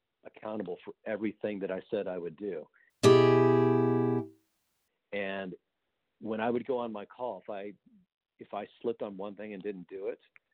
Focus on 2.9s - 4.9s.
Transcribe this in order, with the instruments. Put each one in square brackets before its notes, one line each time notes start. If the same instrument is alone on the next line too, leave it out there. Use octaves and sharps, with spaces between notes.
[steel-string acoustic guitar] B2 E4 G4 G#4